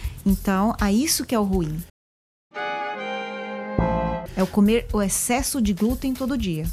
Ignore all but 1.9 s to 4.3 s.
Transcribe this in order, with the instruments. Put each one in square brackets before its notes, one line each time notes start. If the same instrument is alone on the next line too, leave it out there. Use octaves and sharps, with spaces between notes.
[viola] G#4 F#5 [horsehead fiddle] D5 G#5
[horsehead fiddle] G#3 C5 [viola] A#4 G5
[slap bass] A1 [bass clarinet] F3 [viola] E5